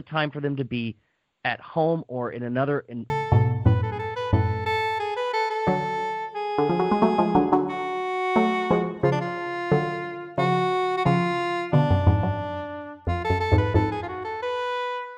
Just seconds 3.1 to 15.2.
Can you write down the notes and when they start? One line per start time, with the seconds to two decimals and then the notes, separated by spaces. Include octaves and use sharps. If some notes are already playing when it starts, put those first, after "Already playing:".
Already playing: A2 C#3 A4
3.32 G#2 B2
3.65 F#2 A2 B4
3.83 A4
3.92 G#4
3.99 A4
4.16 B4
4.33 F#2 A2 A4
4.66 A4
5.00 G#4
5.17 B4
5.34 A4
5.50 A4
5.67 D3 F#3
6.35 G#4
6.58 D3
6.69 F3
6.80 F#3
6.91 G#3
7.02 F#3 A3
7.18 F3 G#3
7.35 D3 F#3
7.52 D3 F#3
7.69 F#4
8.36 F#3 A3
8.71 F3 G#3
9.03 C#3 F3 F4
9.12 D4
9.21 F4
9.72 D3 F#3
10.38 C#3 F3 F#4
10.97 F#4
11.05 C#3 F3 F4
11.73 B2 D3 D4
11.90 F#2
12.06 F2 G#2
12.23 F#2
13.07 F2 F4
13.24 A4
13.30 F#2
13.41 A4
13.52 F2 G#2
13.58 B4
13.74 F2 G#2 A4
13.92 G#4
14.03 F4
14.08 F#4
14.25 A4
14.42 B4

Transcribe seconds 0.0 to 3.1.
time for them to be at home or in another in